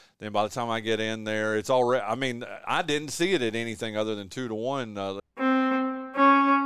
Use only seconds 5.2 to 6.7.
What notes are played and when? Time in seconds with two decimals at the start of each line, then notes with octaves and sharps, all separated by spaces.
5.39 C4
6.16 C#4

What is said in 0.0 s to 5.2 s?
then by the time I get in there, it's already. I mean, I didn't see it at anything other than two to one uh, the